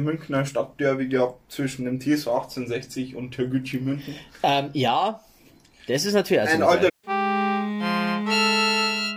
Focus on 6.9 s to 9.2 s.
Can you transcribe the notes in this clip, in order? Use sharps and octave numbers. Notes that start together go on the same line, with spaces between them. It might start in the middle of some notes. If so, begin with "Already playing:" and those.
G#3 G4
F3 C6
A4 E5 F6